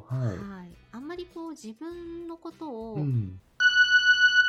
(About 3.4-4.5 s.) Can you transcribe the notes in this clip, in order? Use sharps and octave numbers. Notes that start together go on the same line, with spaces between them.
F#6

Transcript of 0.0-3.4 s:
ははい、あんまりこう自分のことい。をうん。